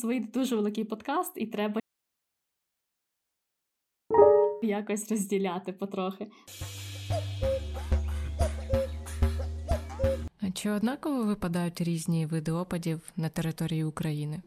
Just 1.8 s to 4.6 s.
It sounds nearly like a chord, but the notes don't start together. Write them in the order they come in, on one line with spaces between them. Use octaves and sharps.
A4 A#5 G#4 D5